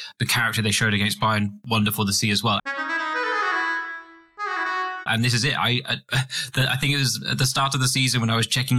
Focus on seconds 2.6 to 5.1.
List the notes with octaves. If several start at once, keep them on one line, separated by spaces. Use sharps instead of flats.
C#4
D#4
E4
D#4
B4
A4
G#4
F#4
E4
G#4
F#4
E4
F#4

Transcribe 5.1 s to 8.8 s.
And this is it. I I, the, I think it was at the start of the season when I was checking